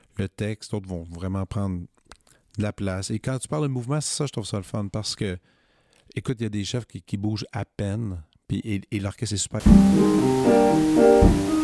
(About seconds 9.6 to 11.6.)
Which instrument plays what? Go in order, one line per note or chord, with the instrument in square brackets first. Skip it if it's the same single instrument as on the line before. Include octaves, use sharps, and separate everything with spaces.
[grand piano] F2 [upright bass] G3
[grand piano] D#3 G#3
C3
G3 A#3 D4 G4
D#3
A#3 D4 G4 A#4
[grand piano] G2 [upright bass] F3
[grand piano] D#4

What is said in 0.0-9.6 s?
le texte, d'autres vont vraiment prendre de la place. Et quand tu parles de mouvement, c'est ça, je trouve ça le fun, parce que, écoute, il y a des chefs qui bougent à peine, puis, et, l'orchestre est super